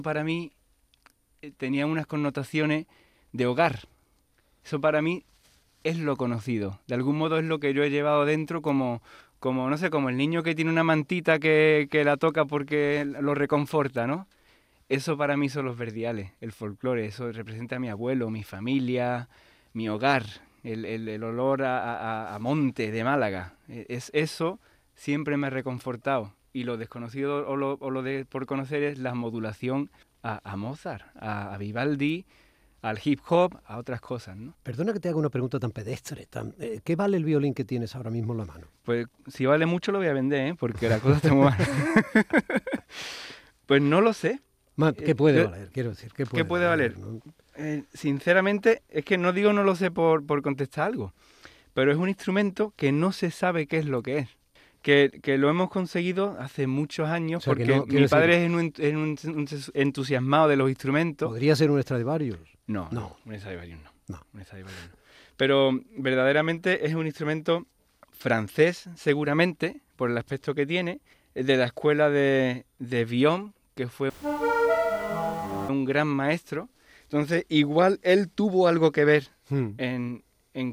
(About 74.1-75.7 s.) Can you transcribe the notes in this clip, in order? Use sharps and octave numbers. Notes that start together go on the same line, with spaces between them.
D4
A#4
E5
G#3
E3
G2